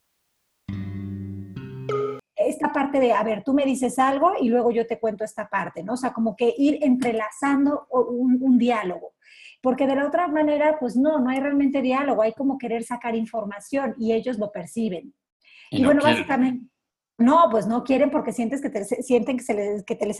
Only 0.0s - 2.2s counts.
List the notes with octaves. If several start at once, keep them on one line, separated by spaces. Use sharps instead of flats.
G2 F#3
C3
G#4 D#6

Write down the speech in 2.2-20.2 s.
esta parte de, a ver, tú me dices algo y luego yo te cuento esta parte, ¿no? O sea, como que ir entrelazando un, diálogo. Porque de la otra manera, pues no, no hay realmente diálogo, hay como querer sacar información y ellos lo perciben. Y, bueno, básicamente no, pues no quieren porque sientes que te, sienten que, se les, que te les